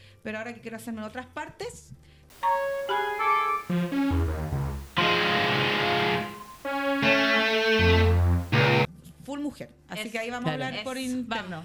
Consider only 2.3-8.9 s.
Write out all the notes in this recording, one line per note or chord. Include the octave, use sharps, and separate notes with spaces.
C#5 A#5 C#6
G4 G#4 G#5 B5 F#6
A4 D6
F3
C#4
E2
D#2
C#2
F3 G#3 C6
C#4
A3
F2
C#2 A#2